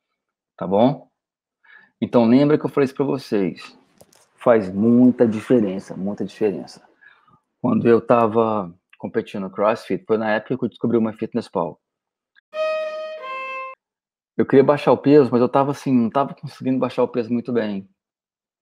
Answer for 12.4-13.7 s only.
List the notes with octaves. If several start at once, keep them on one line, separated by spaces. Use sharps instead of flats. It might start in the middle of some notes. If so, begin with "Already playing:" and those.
D#5
D#5
C5